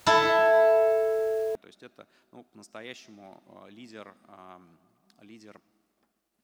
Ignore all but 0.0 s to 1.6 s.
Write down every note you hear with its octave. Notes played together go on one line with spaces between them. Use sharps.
E4 A4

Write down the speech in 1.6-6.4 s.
То есть это ну, по-настоящему а, лидер, лидер,